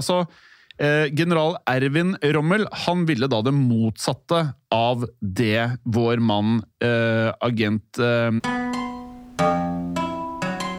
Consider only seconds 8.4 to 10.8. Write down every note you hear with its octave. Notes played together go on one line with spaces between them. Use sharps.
B3
C6
F2
E4
F#3
C6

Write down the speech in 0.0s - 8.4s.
Altså, eh, general Ervin Rommel han ville da det motsatte av det vår mann, eh, agent eh,